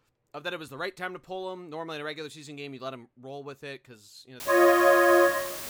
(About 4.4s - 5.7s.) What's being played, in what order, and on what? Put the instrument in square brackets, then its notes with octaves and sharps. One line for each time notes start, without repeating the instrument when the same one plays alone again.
[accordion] F4 C#5 D#5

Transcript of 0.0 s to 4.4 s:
of that it was the right time to pull him. Normally in a regular season game, you let him roll with it because you know